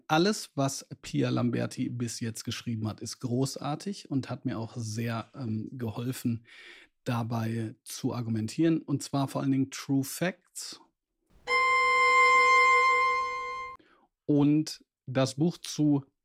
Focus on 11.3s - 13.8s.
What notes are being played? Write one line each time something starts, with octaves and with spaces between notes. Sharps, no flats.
B4 C6